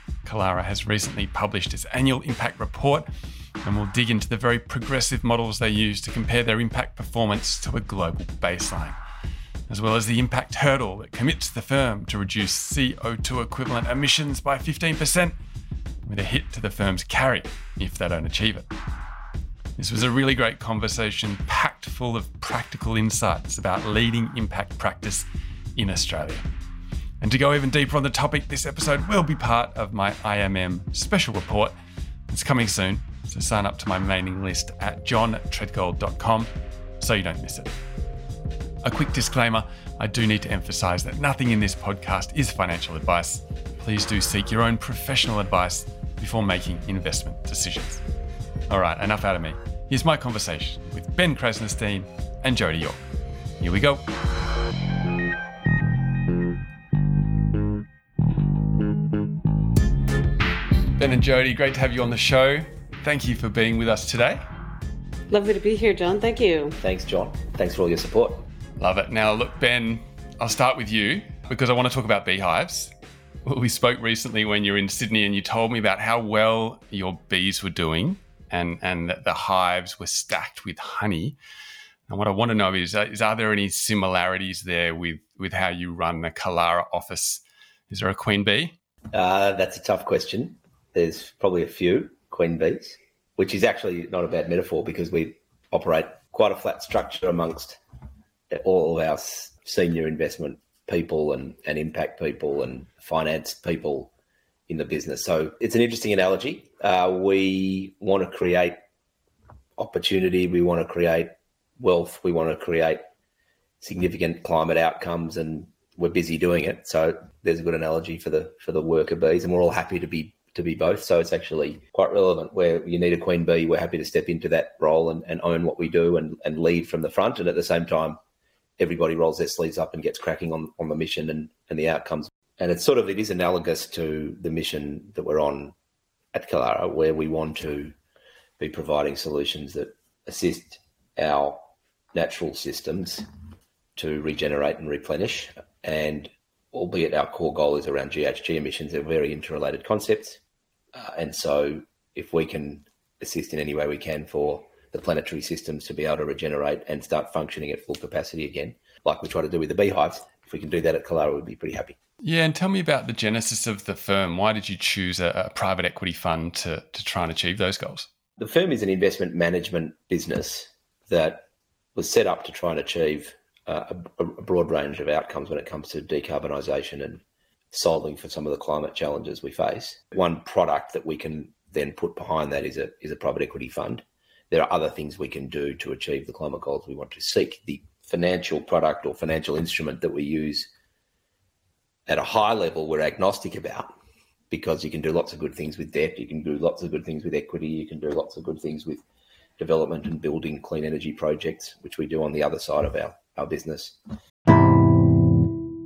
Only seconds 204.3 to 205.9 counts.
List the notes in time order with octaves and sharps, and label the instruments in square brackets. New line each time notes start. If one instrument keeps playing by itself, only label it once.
[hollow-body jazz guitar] E2 G#2 C3 [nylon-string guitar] E4